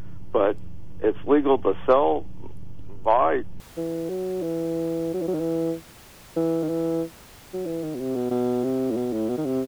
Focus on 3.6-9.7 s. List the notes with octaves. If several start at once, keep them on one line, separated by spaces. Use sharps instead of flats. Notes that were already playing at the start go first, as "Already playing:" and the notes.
E3
F#3
E3
F#3
E3
F#3
D#3
E3
E3
D#3
E3
F#3
E3
D#3
B2
C3
B2
B2
C3
A2
B2
A2
B2
D#3
C3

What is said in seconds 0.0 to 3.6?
but it's legal to sell, buy